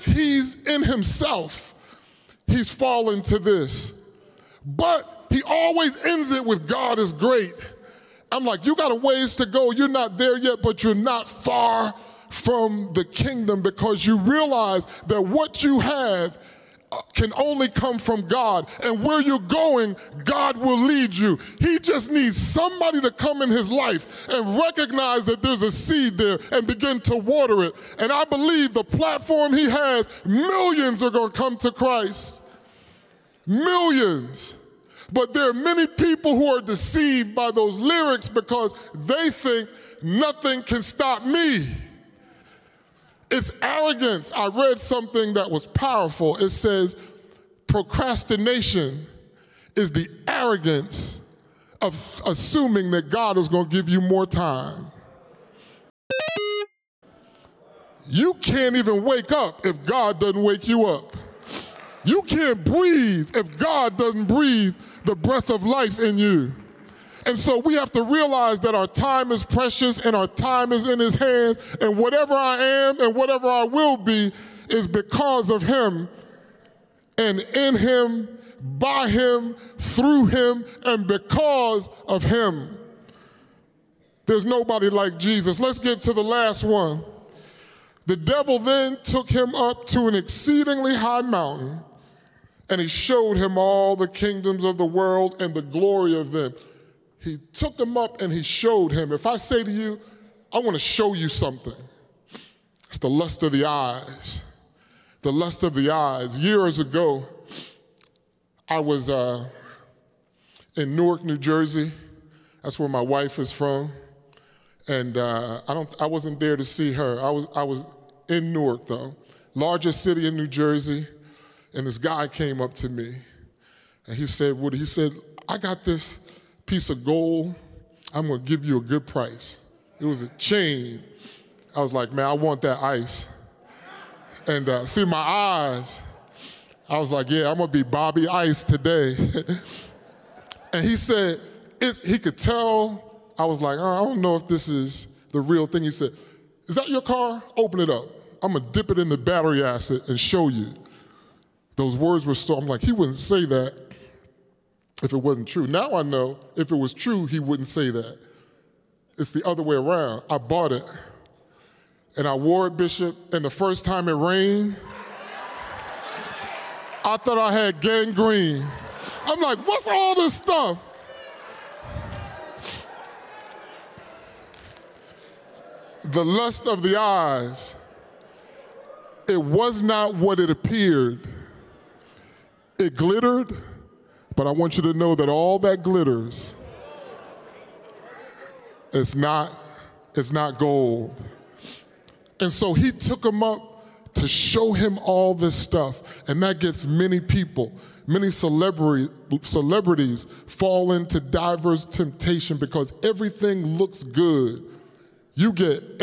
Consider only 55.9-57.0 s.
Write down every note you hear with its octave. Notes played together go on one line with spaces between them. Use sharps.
C5
D#5
E5
G#4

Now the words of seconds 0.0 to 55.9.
he's in himself, he's fallen to this. But he always ends it with God is great. I'm like, you got a ways to go. You're not there yet, but you're not far from the kingdom because you realize that what you have uh, can only come from God. And where you're going, God will lead you. He just needs somebody to come in his life and recognize that there's a seed there and begin to water it. And I believe the platform he has, millions are going to come to Christ. Millions. But there are many people who are deceived by those lyrics because they think nothing can stop me. It's arrogance. I read something that was powerful. It says, procrastination is the arrogance of assuming that God is going to give you more time.